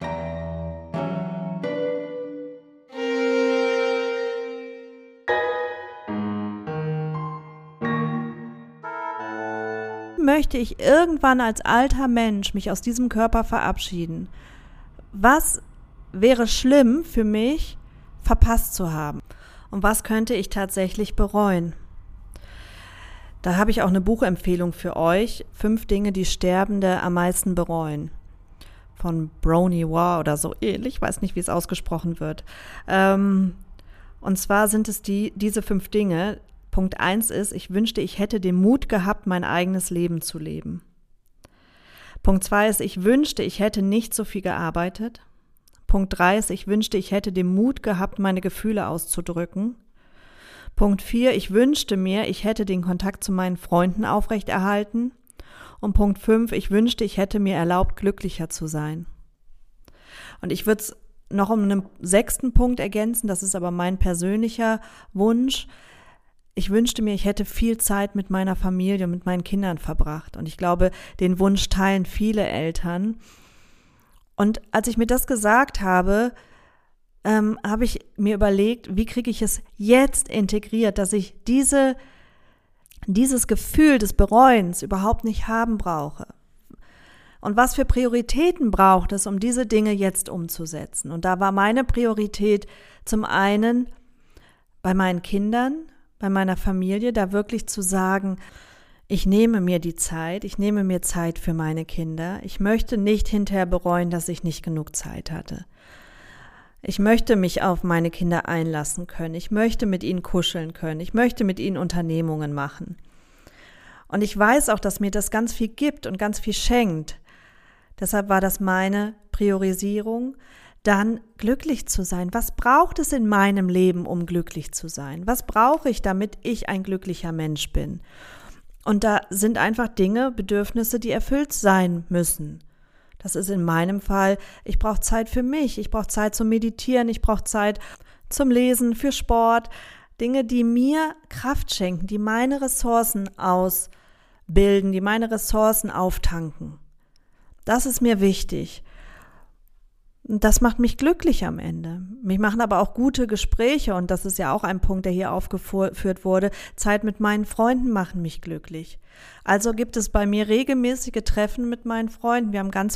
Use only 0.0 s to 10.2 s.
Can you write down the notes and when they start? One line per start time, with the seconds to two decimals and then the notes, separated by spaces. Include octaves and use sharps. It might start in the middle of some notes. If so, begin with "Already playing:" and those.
0.01 E2 G5 A#5
0.94 E3 F#3 C#4
1.63 D4 B4
2.92 C4 A#4
5.28 B4 D#5 G#5 B5 G#6 A#6
6.08 G#2 D#4
6.67 D#3
7.14 C6
7.81 A#2 D#3 A#3 C#6 A#6
8.83 E4 A4 A#4
9.19 A2 F#5 A5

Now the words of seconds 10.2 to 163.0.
möchte ich irgendwann als alter Mensch mich aus diesem Körper verabschieden? Was wäre schlimm für mich, verpasst zu haben? Und was könnte ich tatsächlich bereuen? Da habe ich auch eine Buchempfehlung für euch. Fünf Dinge, die Sterbende am meisten bereuen. Von Brony War oder so ähnlich. Ich weiß nicht, wie es ausgesprochen wird. Ähm, und zwar sind es die, diese fünf Dinge. Punkt eins ist, ich wünschte, ich hätte den Mut gehabt, mein eigenes Leben zu leben. Punkt zwei ist, ich wünschte, ich hätte nicht so viel gearbeitet. Punkt drei ist, ich wünschte, ich hätte den Mut gehabt, meine Gefühle auszudrücken. Punkt vier, ich wünschte mir, ich hätte den Kontakt zu meinen Freunden aufrechterhalten. Und Punkt fünf, ich wünschte, ich hätte mir erlaubt, glücklicher zu sein. Und ich würde es noch um einen sechsten Punkt ergänzen, das ist aber mein persönlicher Wunsch. Ich wünschte mir, ich hätte viel Zeit mit meiner Familie und mit meinen Kindern verbracht. Und ich glaube, den Wunsch teilen viele Eltern. Und als ich mir das gesagt habe, ähm, habe ich mir überlegt, wie kriege ich es jetzt integriert, dass ich diese, dieses Gefühl des Bereuens überhaupt nicht haben brauche und was für Prioritäten braucht es, um diese Dinge jetzt umzusetzen. Und da war meine Priorität zum einen bei meinen Kindern, bei meiner Familie, da wirklich zu sagen, ich nehme mir die Zeit, ich nehme mir Zeit für meine Kinder. Ich möchte nicht hinterher bereuen, dass ich nicht genug Zeit hatte. Ich möchte mich auf meine Kinder einlassen können. Ich möchte mit ihnen kuscheln können. Ich möchte mit ihnen Unternehmungen machen. Und ich weiß auch, dass mir das ganz viel gibt und ganz viel schenkt. Deshalb war das meine Priorisierung, dann glücklich zu sein. Was braucht es in meinem Leben, um glücklich zu sein? Was brauche ich, damit ich ein glücklicher Mensch bin? Und da sind einfach Dinge, Bedürfnisse, die erfüllt sein müssen. Das ist in meinem Fall, ich brauche Zeit für mich, ich brauche Zeit zum Meditieren, ich brauche Zeit zum Lesen, für Sport, Dinge, die mir Kraft schenken, die meine Ressourcen ausbilden, die meine Ressourcen auftanken. Das ist mir wichtig. Das macht mich glücklich am Ende. Mich machen aber auch gute Gespräche und das ist ja auch ein Punkt, der hier aufgeführt wurde. Zeit mit meinen Freunden machen mich glücklich. Also gibt es bei mir regelmäßige Treffen mit meinen Freunden. Wir haben ganz